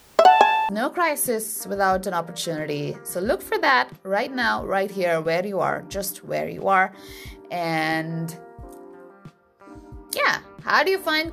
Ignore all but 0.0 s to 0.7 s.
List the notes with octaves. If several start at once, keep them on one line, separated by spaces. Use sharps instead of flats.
E5
F#5 A5
G#5